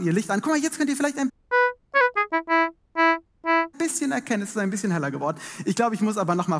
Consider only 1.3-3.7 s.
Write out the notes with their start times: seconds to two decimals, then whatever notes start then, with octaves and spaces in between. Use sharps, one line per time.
1.52 B4
1.95 C#5
2.01 B4
2.17 G#4
2.33 E4
2.49 E4
2.97 E4
3.46 E4